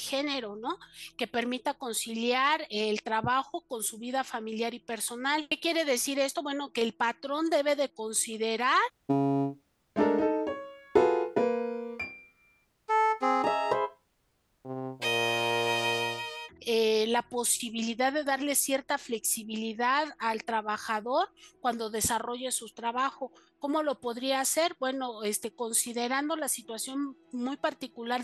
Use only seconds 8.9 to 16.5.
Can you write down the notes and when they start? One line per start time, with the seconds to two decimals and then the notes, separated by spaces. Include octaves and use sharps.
9.09 C#3
9.96 G#3 A3 D4 A4 A#4
10.18 D#4 A4
10.47 C#5
10.95 F4 F#4 G#4 A4 B4
11.36 A#3 B4
12.00 D7
12.89 A4
13.22 C4 G#4
13.44 G#4 E5 A#5
13.71 C5 B5
14.65 C3
15.02 A#2 A#4 D#5